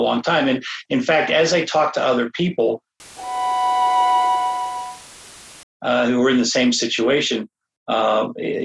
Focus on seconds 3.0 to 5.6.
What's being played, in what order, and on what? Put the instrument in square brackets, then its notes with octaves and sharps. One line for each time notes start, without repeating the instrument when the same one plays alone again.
[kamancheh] F#5 B5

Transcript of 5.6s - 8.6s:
uh, who are in the same situation. Uh, it,